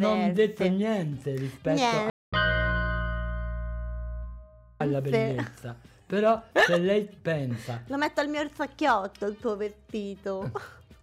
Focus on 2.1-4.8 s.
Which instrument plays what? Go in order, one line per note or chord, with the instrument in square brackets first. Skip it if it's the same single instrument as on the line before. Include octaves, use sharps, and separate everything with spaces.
[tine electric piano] A#1 D#5 C6 F#6 G6